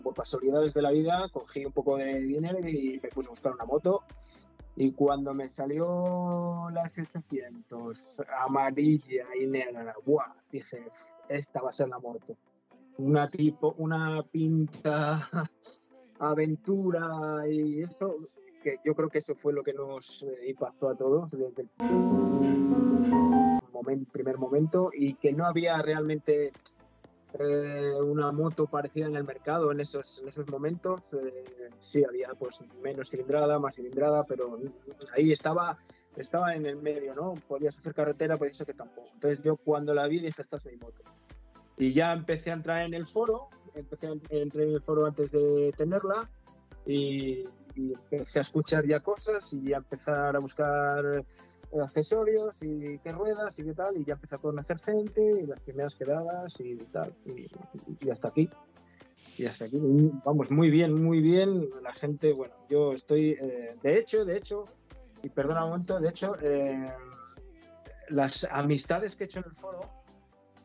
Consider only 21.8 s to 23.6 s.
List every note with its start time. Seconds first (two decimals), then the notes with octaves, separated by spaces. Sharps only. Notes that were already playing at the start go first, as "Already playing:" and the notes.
Already playing: A#3 B3 A#5
21.89 F#3
22.10 G2
22.30 C#3
22.51 C#3
22.71 B3
22.91 A#3
23.11 E2 A#5
23.32 E2 G5